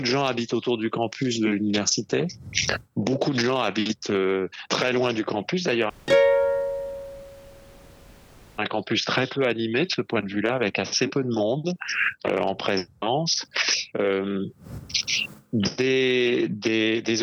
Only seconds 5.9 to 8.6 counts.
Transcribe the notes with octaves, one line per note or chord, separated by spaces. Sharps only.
A#4 C#5 A#5